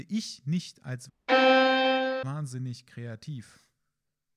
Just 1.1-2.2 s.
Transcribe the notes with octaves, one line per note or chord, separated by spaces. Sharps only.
C4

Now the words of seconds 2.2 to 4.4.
wahnsinnig kreativ.